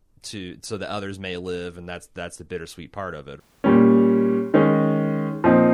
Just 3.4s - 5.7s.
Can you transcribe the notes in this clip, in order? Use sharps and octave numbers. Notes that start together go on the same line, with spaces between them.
A#2 G3 C#4
D#3 G#3 C#4
A#2 F3 C4 D#4